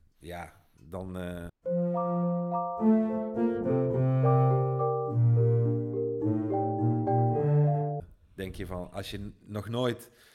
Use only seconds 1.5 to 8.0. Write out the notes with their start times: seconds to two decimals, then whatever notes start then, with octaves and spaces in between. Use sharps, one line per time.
1.66 F3 C5
1.94 F5 A#5 D6
2.23 C5
2.52 F5 A#5 D6
2.80 A3 F4
3.09 A4 C5
3.37 A#3 F4
3.65 C3 A4 C5
3.93 C3 G4
4.23 A#4 D5 G5 D6
4.51 G4
4.79 A#4 D5 G5 D6
5.08 A#2 D4
5.37 G4 A#4
5.65 D4
5.93 G4 A#4
6.21 A2 D#4
6.50 G4 D5 G5
6.79 A#2 D#4
7.07 A#2 G4 D5 G5
7.36 D3 A4
7.64 D5 F5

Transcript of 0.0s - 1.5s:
Ja, dan